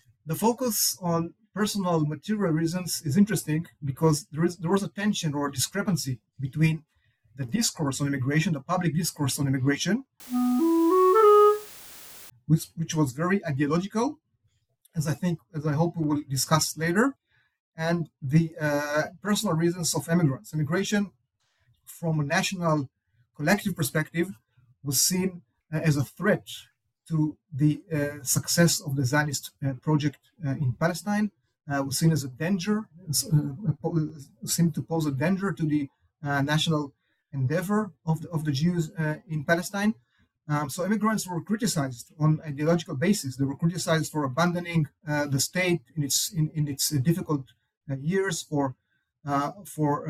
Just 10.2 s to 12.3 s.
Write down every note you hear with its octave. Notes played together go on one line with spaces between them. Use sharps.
B3
E4
F#4
A4
G#4